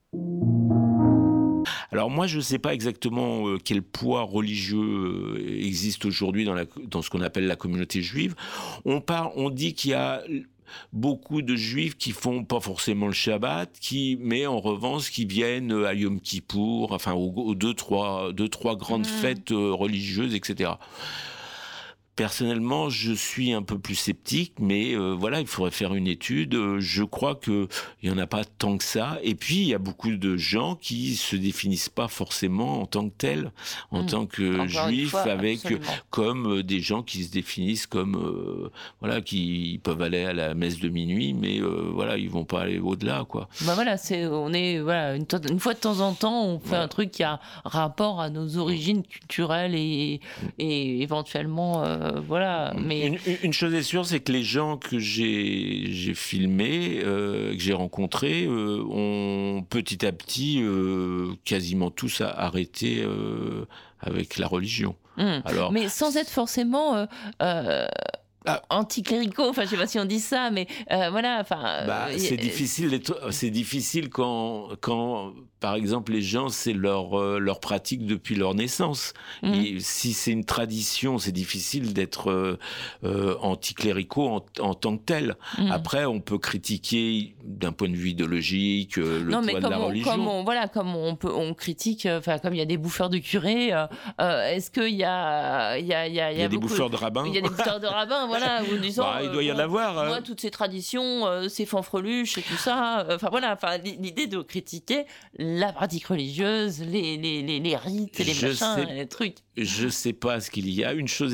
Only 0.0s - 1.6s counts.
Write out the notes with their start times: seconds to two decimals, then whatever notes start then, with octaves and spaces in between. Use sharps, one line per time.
0.13 F3
0.41 A#2
0.70 A#2
0.99 F2 D#4
1.28 F2